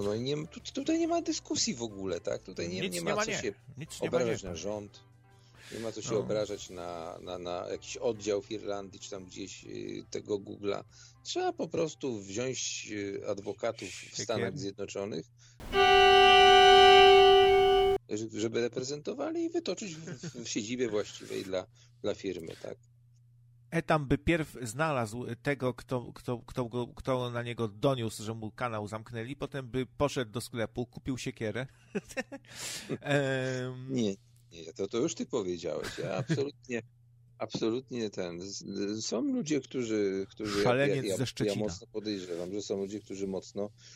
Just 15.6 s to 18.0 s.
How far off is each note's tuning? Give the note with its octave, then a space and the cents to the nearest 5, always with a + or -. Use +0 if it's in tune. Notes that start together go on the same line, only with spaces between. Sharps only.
G4 +0 F#5 +0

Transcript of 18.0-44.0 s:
żeby reprezentowali i wytoczyć w, w siedzibie właściwej dla, dla firmy, tak. Etam by pierw znalazł tego, kto, kto, kto, go, kto na niego doniósł, że mu kanał zamknęli, potem by poszedł do sklepu, kupił siekierę. nie, nie, to, to już ty powiedziałeś. Ja absolutnie absolutnie ten. Są ludzie, którzy. którzy Szaleniec ja, ja, ze Szczecina. Ja mocno podejrzewam, że są ludzie, którzy mocno